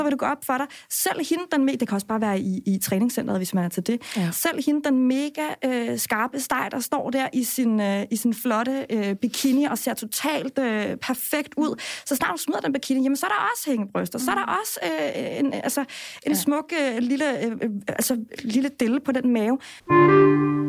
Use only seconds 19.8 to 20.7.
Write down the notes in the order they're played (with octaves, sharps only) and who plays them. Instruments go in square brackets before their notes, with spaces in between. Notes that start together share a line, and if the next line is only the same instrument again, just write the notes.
[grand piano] D3 [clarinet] F4
[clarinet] G4